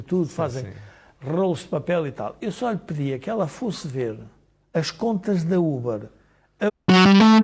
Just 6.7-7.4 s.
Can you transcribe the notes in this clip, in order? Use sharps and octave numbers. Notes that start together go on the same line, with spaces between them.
F#3
G3
A3